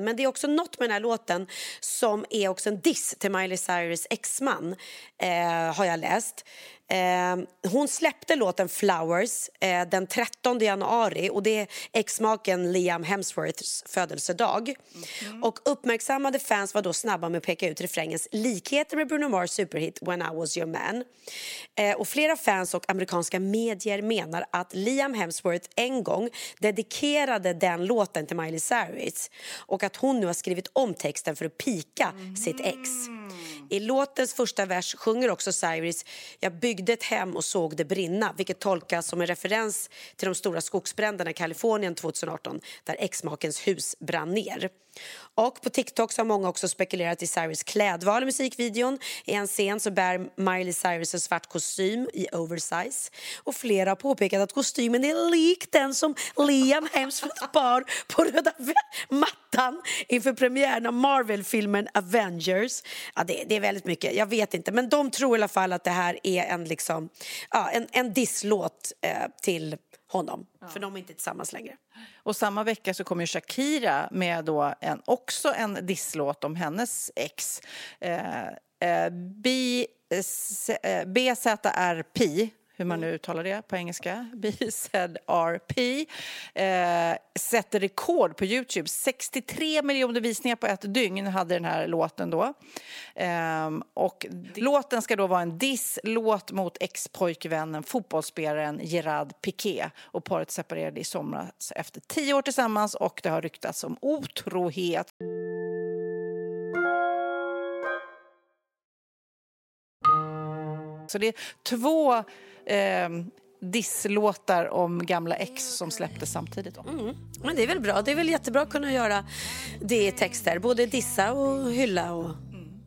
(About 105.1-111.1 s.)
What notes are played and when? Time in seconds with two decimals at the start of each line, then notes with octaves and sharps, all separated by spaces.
105.21 F3 A4
106.73 F4 F5
106.85 C#5 G#5
107.83 C5 D#5 G5
110.05 D#3 D#6